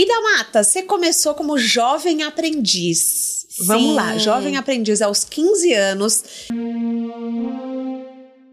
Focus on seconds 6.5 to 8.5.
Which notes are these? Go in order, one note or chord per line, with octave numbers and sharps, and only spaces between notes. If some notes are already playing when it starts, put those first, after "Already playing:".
Already playing: A#3
C4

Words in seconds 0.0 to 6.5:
E Da Mata, você começou como jovem aprendiz. Vamos Sim. lá, jovem aprendiz aos 15 anos